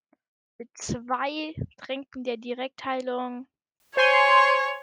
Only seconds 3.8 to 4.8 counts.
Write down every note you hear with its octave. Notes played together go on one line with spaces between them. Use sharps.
C5 C#5 G#5 C6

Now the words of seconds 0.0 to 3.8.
mit zwei Tränken der Direktheilung